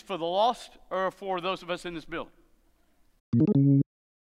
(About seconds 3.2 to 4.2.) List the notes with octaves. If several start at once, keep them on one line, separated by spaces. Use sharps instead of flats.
A#2
D#3
G#3
C#3